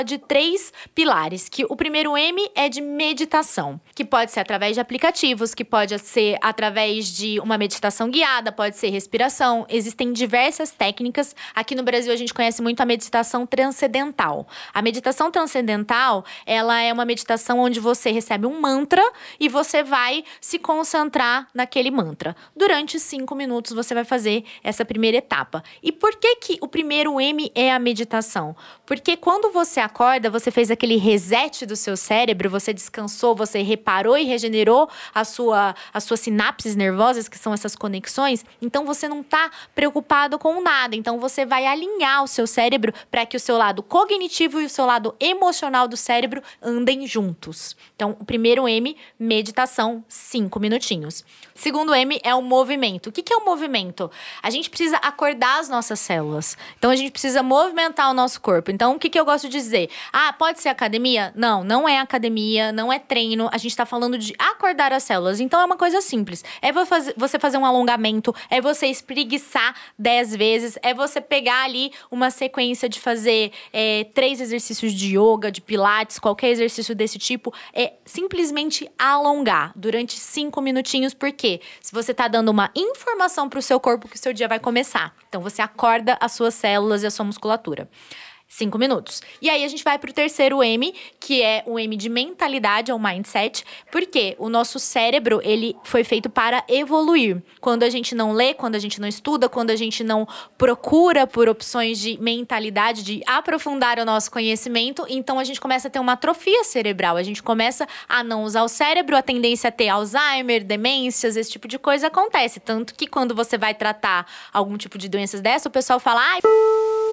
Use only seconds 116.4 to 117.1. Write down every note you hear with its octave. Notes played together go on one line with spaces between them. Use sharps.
A4